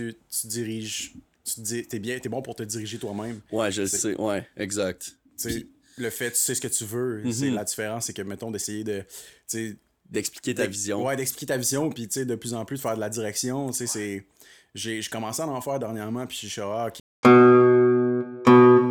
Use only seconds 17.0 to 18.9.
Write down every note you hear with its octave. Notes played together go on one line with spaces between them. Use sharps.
B2
B2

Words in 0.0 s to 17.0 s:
tu diriges. Tu dis, t'es bien, t'es bon pour te diriger toi-même. Ouais, je le sais. Ouais, exact. Le fait, tu sais ce que tu veux. C'est Mhm. la différence, c'est que, mettons, d'essayer de. D'expliquer ta vision. Ouais, d'expliquer ta vision, puis tu sais, de plus en plus de faire de la direction. Tu sais, c'est. J'ai commencé à en faire dernièrement, puis je suis genre, ah, ok.